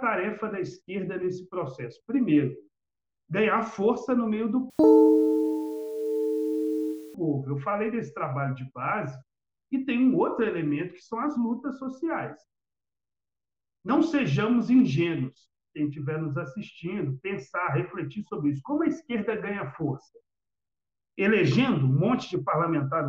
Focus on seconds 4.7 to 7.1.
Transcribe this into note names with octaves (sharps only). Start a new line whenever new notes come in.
D#4 A4